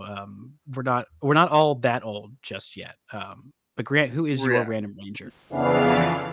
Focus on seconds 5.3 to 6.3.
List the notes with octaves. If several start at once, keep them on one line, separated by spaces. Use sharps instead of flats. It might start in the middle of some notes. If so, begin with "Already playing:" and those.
F2 C#3 E3 B3 D4 F5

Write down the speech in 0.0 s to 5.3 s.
um, we're not we're not all that old just yet. Um, but Grant, who is your random ranger?